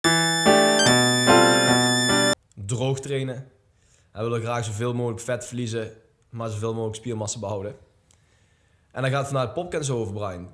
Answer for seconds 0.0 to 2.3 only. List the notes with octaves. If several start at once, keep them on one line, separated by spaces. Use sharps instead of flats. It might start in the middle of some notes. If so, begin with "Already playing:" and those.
E3 A6
A3 D4 G4
G6
B2 A6
G3 C4 F4 A4
B2
G3 D4